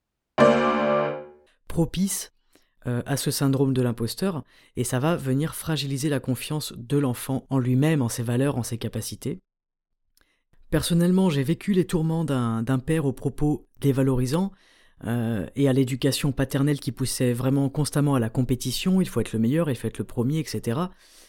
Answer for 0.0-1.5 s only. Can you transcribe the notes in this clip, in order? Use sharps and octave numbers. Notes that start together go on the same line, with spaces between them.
D2 A#3 C5 D5